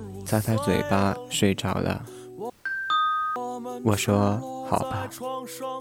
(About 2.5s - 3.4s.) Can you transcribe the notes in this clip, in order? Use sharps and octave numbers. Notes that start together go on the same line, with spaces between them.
G6
D#6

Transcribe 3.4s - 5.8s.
我说：“好吧。”